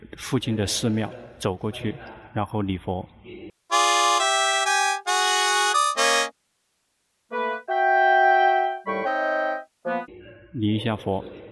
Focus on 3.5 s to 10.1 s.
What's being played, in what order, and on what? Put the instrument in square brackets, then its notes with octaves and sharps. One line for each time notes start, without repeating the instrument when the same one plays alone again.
[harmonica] F4 G#4 D5
G4 E5
G4 G5 G#5
F#4 G#4 F#5
D5 D#6
A#3 C#4 D#5
[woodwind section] A3 A#3 B4
F#4 E5 G5
D#2 A2 G3 G5 B5 C#6
C4 D#4 C#5 D#5 E5 G5
F3 A#3 B3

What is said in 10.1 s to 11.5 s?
礼一下佛，